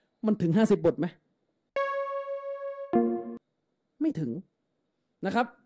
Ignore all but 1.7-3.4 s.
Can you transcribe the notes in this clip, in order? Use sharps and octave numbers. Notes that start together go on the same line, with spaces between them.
C#5
A#3 F4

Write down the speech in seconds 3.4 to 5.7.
ไม่ถึงนะครับ